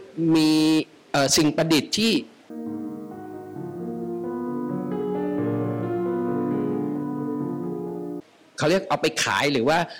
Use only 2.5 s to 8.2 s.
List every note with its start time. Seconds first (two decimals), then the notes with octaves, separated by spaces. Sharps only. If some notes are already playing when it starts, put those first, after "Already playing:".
Already playing: A#3 D#4
2.66 G#2
2.88 D#3
3.11 F#4
3.34 D#4
3.56 F3
3.79 A#3
4.01 F4
4.24 B3
4.46 D3
4.69 F#3
4.91 G#4
5.15 D4
5.38 A#2
5.60 F#3
5.83 F4
6.06 B3
6.27 D3
6.51 G#3
6.73 D3
6.96 B3
7.18 D3
7.40 F3
7.64 G#4
7.86 D4